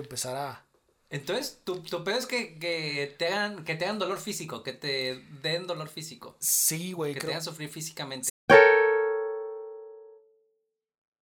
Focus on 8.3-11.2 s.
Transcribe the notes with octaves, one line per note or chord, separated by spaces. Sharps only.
A4 A#4 C#5 G5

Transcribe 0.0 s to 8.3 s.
y empezar a... Entonces, tu, tu pedo es que, que, te hagan, que te hagan dolor físico, que te den dolor físico. Sí, güey. Que te hagan sufrir físicamente.